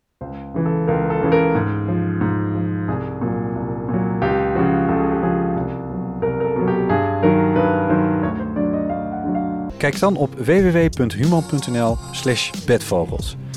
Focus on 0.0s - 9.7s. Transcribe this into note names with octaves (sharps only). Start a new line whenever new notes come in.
C#2 C5
C#3 E3
A4
C#2 A#4
A4
C#3 E3
A#4
G#2
F3
G#2
F3
C2 G#4
A#2 F#3
C2
A#2 F#3
C#2 G4
C#3 F3 F#4
C#2 A4
G#4
G4
C#3 F3 G#4
C2
B2 F#3
C2 A#4
A#4
A4
B2 F#3
G4
G2 G#4
D#3 F#3 A#4
G2 B4
D#3 F#3 C5
D2 C#5
C5
D3 F#3 D5
D#5
D2 F5
F#5
D3 F#3
F5